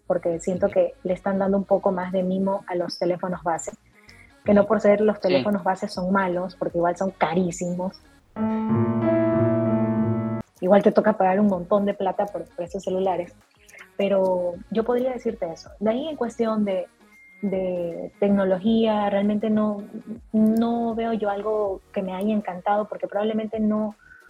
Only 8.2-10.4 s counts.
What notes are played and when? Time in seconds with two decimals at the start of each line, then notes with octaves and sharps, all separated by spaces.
8.36 A3
8.69 A#2
9.02 E4
9.33 A#2
9.66 A3
9.98 A#2